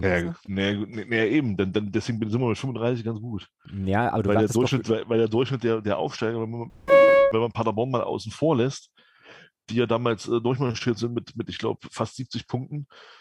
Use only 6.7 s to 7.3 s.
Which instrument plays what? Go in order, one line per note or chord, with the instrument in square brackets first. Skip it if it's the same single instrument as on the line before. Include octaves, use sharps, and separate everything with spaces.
[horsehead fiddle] C#5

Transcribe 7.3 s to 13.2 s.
wenn man Paderborn mal außen vor lässt, die ja damals äh, durchmarschiert sind mit, mit ich glaube, fast 70 Punkten,